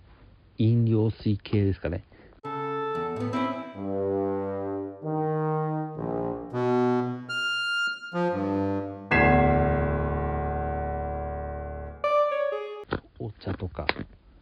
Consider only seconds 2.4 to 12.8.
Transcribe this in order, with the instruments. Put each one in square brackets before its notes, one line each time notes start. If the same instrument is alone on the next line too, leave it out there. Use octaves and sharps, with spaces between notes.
[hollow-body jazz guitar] C#3 [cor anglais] A4
[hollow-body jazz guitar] E2
A2 B3
[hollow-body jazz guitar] C4 C#4 [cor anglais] E4
[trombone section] G2
D#3
A#1
[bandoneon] B2
F6
F3
G2
[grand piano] D1 E2 G#6 B6 C7 E7
[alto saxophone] D5
C#5
G#4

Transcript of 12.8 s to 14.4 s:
お茶とか